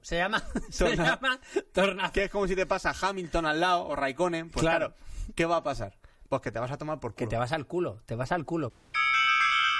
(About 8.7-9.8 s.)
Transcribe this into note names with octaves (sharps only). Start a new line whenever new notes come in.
D#6 E6 G#6 C#7 D7 G7
E6 G6 C7 C#7 E7 F#7
D#6 G6 D7 E7
D6 E6 G6 G#6 C7 C#7
F6 G7
G6